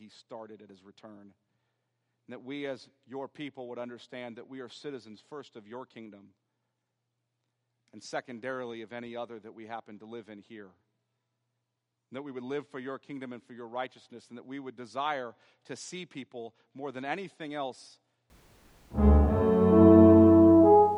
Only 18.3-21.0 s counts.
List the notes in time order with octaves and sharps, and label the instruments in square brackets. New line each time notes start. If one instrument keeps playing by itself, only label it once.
[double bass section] D2 G#3
F#2 A3
[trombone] E4
G#4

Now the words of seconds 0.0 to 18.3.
he started at his return. And that we, as your people, would understand that we are citizens first of your kingdom and secondarily of any other that we happen to live in here that we would live for your kingdom and for your righteousness, and that we would desire to see people more than anything else